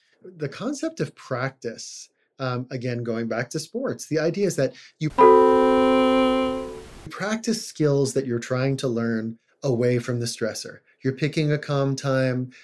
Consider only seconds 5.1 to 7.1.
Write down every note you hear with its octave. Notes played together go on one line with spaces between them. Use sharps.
C4 F#4 A4 B5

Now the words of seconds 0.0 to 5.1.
The concept of practice um, again, going back to sports, the idea is that you